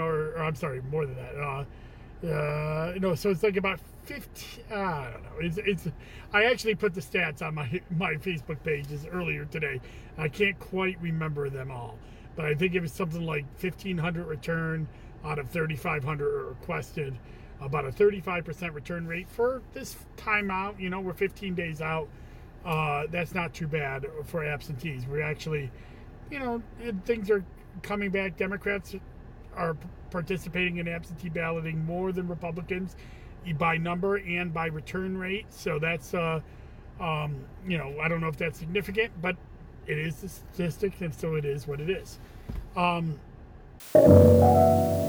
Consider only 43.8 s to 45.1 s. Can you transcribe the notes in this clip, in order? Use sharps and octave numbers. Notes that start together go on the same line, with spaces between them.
C#5
F#1 F#2 E3 A3 B4 D5
F#5
E5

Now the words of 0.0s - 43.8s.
or, or, I'm sorry, more than that. Uh, you know, so it's like about fifty. Uh, I don't know. It's it's. I actually put the stats on my my Facebook pages earlier today. I can't quite remember them all, but I think it was something like fifteen hundred return out of thirty five hundred requested. About a thirty five percent return rate for this time out. You know, we're fifteen days out. Uh, that's not too bad for absentees. We're actually you know, things are coming back. Democrats are participating in absentee balloting more than Republicans, by number and by return rate. So that's, uh, um, you know, I don't know if that's significant, but it is a statistic, and so it is what it is. Um,